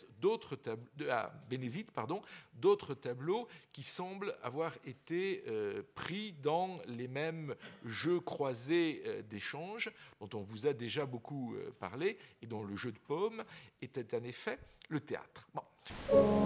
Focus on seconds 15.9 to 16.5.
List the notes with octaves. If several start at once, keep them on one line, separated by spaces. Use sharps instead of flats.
F#2 C#3 G#3 A4 C#5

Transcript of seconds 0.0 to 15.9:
d'autres à Bénézite, pardon, d'autres tableaux qui semblent avoir été euh, pris dans les mêmes jeux croisés euh, d'échange dont on vous a déjà beaucoup parlé et dont le jeu de paume était en effet le théâtre.